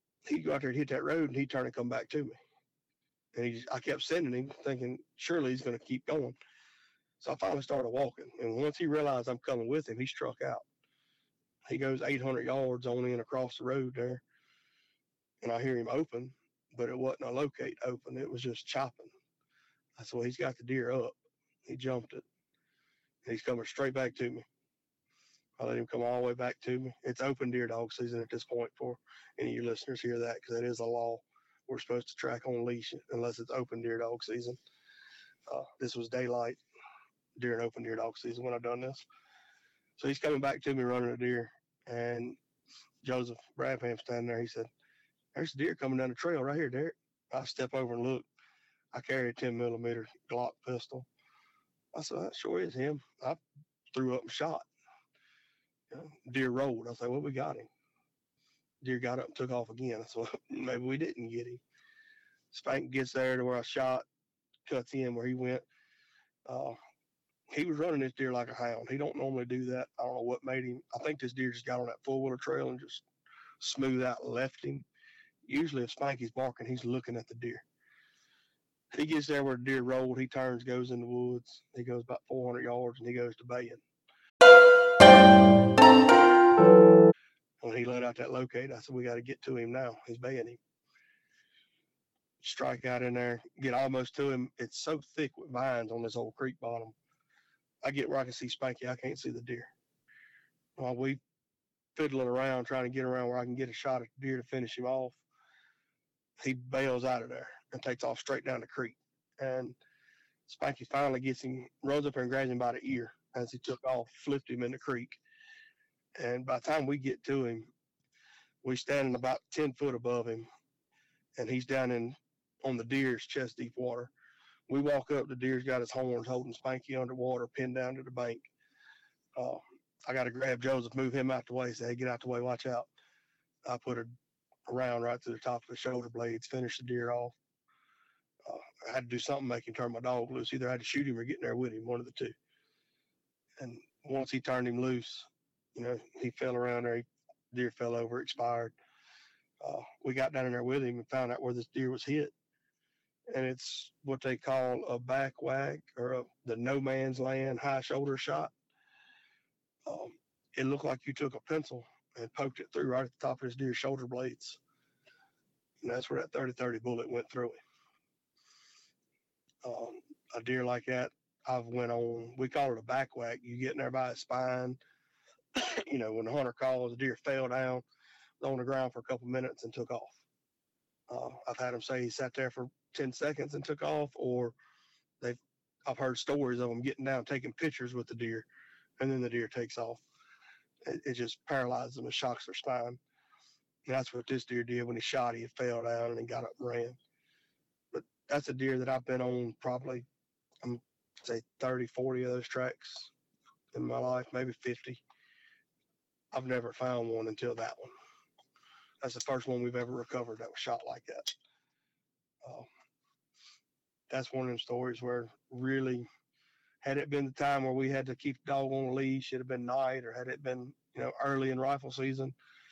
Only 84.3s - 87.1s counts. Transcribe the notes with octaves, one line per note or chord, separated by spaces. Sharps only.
B4 F5
F#2 A2 G3 C5 D5 G5
C4 D4 A4 A#5
F4 A#4 G5
E3 F#3 A4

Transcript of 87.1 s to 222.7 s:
When he let out that locate, I said, We got to get to him now. He's baying him strike out in there, get almost to him. It's so thick with vines on this old creek bottom. I get where I can see Spanky. I can't see the deer. While we fiddling around trying to get around where I can get a shot at the deer to finish him off, he bails out of there and takes off straight down the creek. And Spanky finally gets him, runs up and grabs him by the ear as he took off, flipped him in the creek. And by the time we get to him, we're standing about ten foot above him, and he's down in on the deer's chest deep water. We walk up, the deer's got his horns holding Spanky underwater, pinned down to the bank. Uh, I got to grab Joseph, move him out the way, say, hey, get out the way, watch out. I put a round right to the top of the shoulder blades, finish the deer off. Uh, I had to do something make him turn my dog loose. Either I had to shoot him or get in there with him, one of the two. And once he turned him loose, you know, he fell around there. He, deer fell over, expired. Uh, we got down in there with him and found out where this deer was hit. And it's what they call a back wag or a, the no man's land high shoulder shot. Um, it looked like you took a pencil and poked it through right at the top of his deer's shoulder blades. And that's where that 30 30 bullet went through him. Um, a deer like that, I've went on, we call it a back whack. You get in there by his spine. you know, when the hunter calls, the deer fell down on the ground for a couple minutes and took off. Uh, I've had them say he sat there for 10 seconds and took off, or they've, I've heard stories of them getting down, taking pictures with the deer, and then the deer takes off it, it just paralyzes them and shocks their spine. And that's what this deer did when he shot. He fell down and he got up and ran. That's a deer that I've been on probably, I'm say 30, 40 of those tracks in my life, maybe 50. I've never found one until that one. That's the first one we've ever recovered that was shot like that. Uh, that's one of them stories where really had it been the time where we had to keep the dog on a leash, it'd have been night, or had it been you know early in rifle season